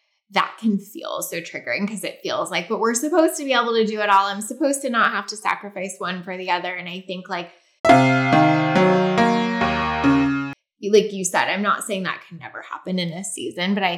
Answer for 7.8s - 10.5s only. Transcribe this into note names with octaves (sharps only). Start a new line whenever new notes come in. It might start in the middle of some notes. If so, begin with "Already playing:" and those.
E5
C3 F5
D#3
F#3
A#3
D#2
C#3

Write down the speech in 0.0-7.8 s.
that can feel so triggering because it feels like, but we're supposed to be able to do it all. I'm supposed to not have to sacrifice one for the other. And I think, like,